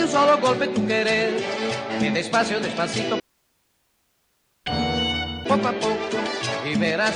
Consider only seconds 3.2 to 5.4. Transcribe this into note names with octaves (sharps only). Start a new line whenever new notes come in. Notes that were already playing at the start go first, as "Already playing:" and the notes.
E2 D3 A#3 F#5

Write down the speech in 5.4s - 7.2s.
poco a poco, y verás